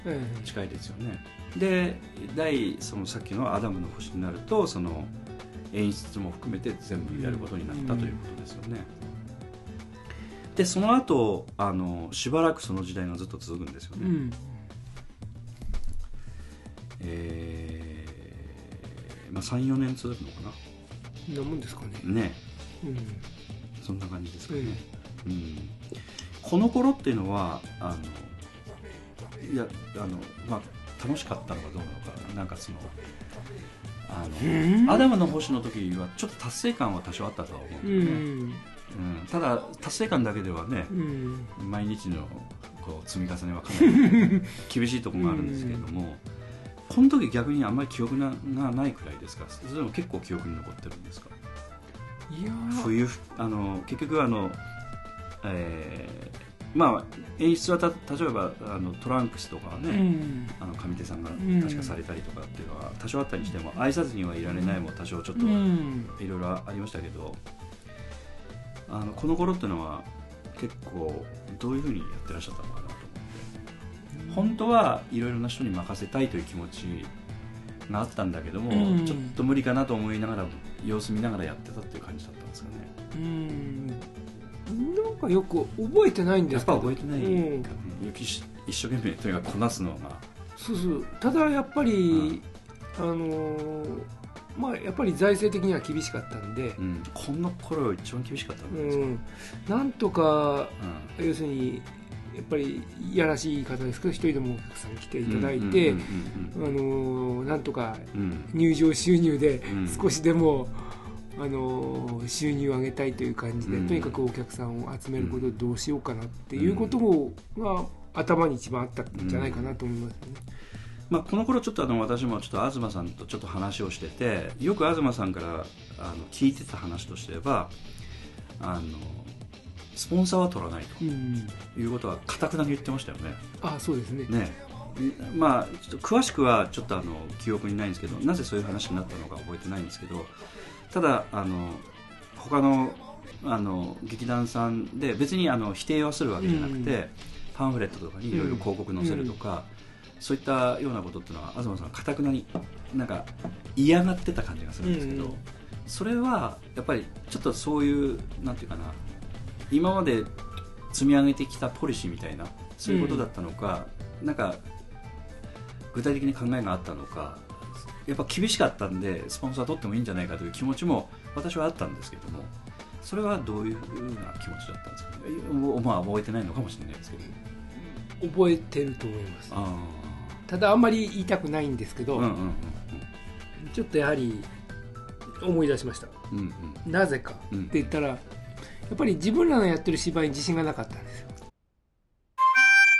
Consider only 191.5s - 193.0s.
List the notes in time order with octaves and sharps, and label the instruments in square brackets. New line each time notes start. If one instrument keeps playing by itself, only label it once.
[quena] C6
[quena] G6 [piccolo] D7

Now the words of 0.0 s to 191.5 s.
ええ。近いですよね。で第そのさっきの「アダムの星」になるとその演出も含めて全部やることになったということですよね、でその後あのしばらくその時代がずっと続くんですよね、うん。えーまあ、34年続くのかな。もんですかね。なね。うん。そんな感じですかね、えうん、この頃っていうのはあのいやあの、まあ、楽しかったのかどうなのかなんかそのあのアダムの星の時はちょっと達成感は多少あったとは思うんうですよね、んうん。ただ達成感だけではねうん。毎日のこう積み重ねはかなり 厳しいところがあるんですけれども、この時逆にあんまり記憶がないくらいですか？それでも結構記憶に残ってるんですか？いやー。冬あの結局あの、えーまあ演出はた例えばあのトランクスとかはね、うん。あの上手さんがん。確かされたりとかっていうのは多少あったにしても愛さずにはいられないも多少ちょっとうん。いろいろありましたけどあのこの頃っていうのは結構どういうふうにやってらっしゃったのかなと思って。本当はいろいろな人に任せたいという気持ちがあったんだけども、うん。ちょっと無理かなと思いながら様子見ながらやってたっていう感じだったんですかね。うん。なんかよく覚えてないんでやっぱすけど覚えてない、うん。一生懸命とにかくこなすのが。そうそう。ただやっぱり、あのーまあやっぱり財政的には厳しかったんでう、ん、この頃一番厳しかったんですよ、うん、なんとかうん要するにやっぱりいやらしい方ですけど一人でもお客さん来ていただいて、なんとか入場収入でうん。少しでも、あのー収入を上げたいという感じで、うん。とにかくお客さんを集めることでどうしようかなっていうことが頭に一番あったんじゃないかなと思いますよね。まあ、この頃ちょっとあの私もちょっと東さんとちょっと話をしててよく東さんからあの聞いてた話としてはあのスポンサーは取らないと。うん、いうことはかたくなに言ってましたよね。あそうですね。ね。んまあ、ちょっと詳しくはちょっとあの記憶にないんですけどなぜそういう話になったのか覚えてないんですけどただあの他のあの劇団さんで別にあの否定はするわけじゃなくて、パンフレットとかにいろいろ広告載せるとか、そういったようなことっていうのは東さんかたくなになんか嫌がってた感じがするんですけど、うんそれはやっぱりちょっとそういうなんていうかな今まで積み上げてきたポリシーみたいなそういうことだったのか、なんか具体的に考えがあったのかやっぱ厳しかったんでスポンサー取ってもいいんじゃないかという気持ちも私はあったんですけどもそれはどういうふうな気持ちだったんですか？まあ覚えてないのかもしれないですけど。覚えてると思います。あただあんまり言いたくないんですけど、あうんうんうん。ちょっとやはり思い出しました。うんうん。うんなぜか。うん。って言ったら、やっぱり自分らのやってる芝居に自信がなかったんですよ。